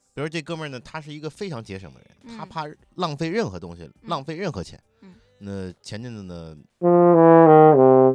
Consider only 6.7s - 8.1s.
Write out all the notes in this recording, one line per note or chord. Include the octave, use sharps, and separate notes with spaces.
F3
E3
D#3
C3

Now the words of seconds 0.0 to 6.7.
比如这哥们儿呢，他是一个非常节省的人，他嗯怕浪费任何东西，浪费任何钱。嗯那前阵子呢，